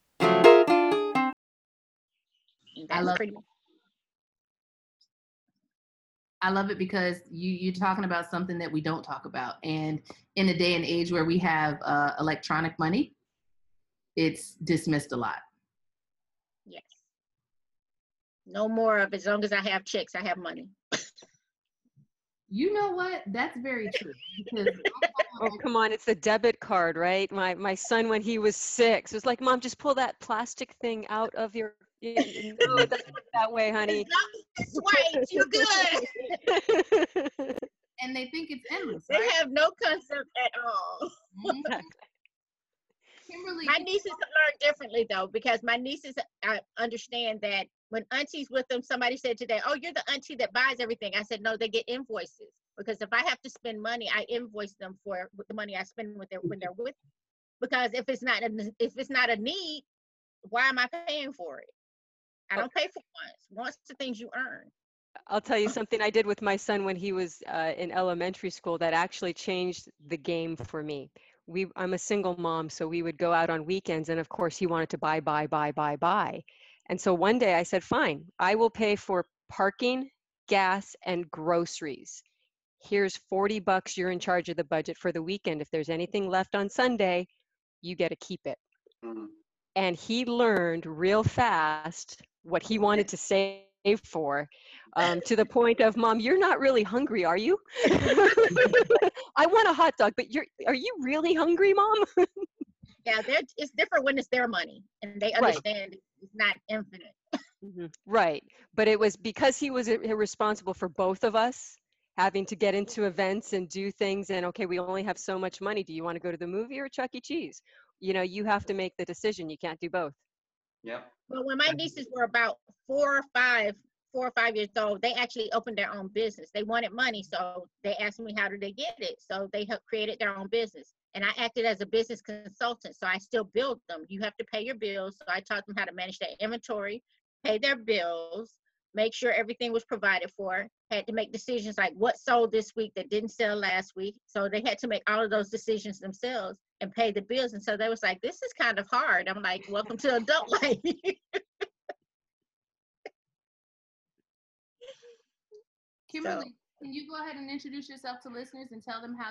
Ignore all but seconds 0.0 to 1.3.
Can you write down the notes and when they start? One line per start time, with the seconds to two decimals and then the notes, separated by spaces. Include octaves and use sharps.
0.20 C#3 F3 F#3 A3
0.44 F4 G#4 A#4 E5
0.67 D4 F4
0.91 G#4
1.15 C4